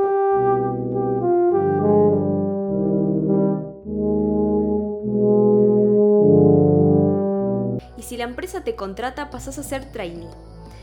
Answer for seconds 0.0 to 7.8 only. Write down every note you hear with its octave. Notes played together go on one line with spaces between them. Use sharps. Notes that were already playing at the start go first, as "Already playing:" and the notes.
Already playing: G4
C2 B2
G4
F4
G2 D3 F3 G4
G#3
G3
C2 C3 D#3
G3
D#2 D#3 G#3
C2 B2 G#3
G2 D3 F3
G3
C2 B2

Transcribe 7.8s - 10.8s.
y si la empresa te contrata pasas a ser trainee,